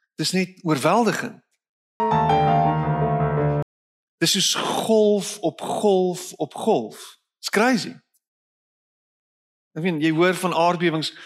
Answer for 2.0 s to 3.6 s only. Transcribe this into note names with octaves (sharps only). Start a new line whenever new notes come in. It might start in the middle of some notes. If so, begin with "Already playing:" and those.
Already playing: A3 A#5
D#2 A5
D3 G5
D#2 F5
D#3
D2
A3
D2
D3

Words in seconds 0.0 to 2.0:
dis net oorweldigend.